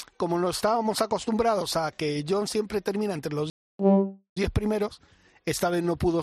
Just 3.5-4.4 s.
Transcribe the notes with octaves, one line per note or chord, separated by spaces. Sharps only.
G3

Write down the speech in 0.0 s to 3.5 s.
como no estábamos acostumbrados a que John siempre termina entre los